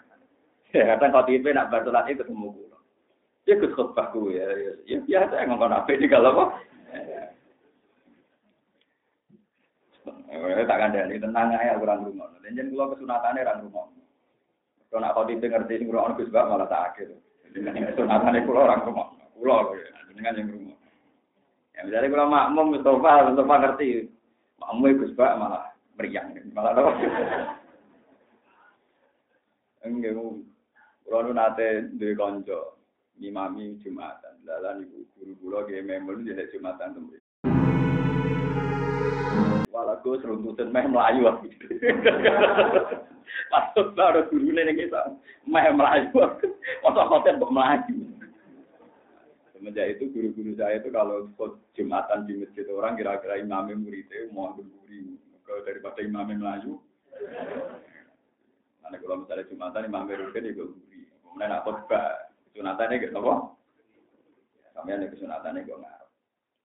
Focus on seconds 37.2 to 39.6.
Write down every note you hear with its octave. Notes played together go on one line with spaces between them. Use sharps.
F#1 F2 C3 E3 G3 A4 B4
A4 B4
G#4 A#4
A4 B4
G#2 D#3 F#3 A3 A#4 C5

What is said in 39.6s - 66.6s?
Walah go seruntutan meh melayu aku. Masuk baru guru ning kita meh melayu. Masa hotel kok melayu. Semenjak itu guru-guru saya itu kalau Jumatan di masjid orang kira-kira imamnya muridnya mau guri kalau daripada imamnya melayu. Karena kalau misalnya Jumatan imamnya rugen ya guri. Kemudian nak khotbah Jumatannya gitu apa? Kami ada kesunatannya gue ngarep.